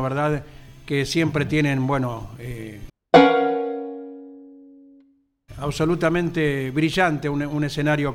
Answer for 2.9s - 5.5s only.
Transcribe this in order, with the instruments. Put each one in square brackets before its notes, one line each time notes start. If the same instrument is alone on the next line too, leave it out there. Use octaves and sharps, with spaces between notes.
[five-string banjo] C#4 A#4 B4 F5 F#5